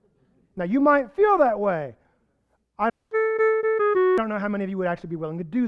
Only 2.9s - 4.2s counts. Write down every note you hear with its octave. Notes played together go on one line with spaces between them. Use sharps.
A4
A4
A4
G#4
F#4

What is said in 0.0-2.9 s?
Now, you might feel that way. I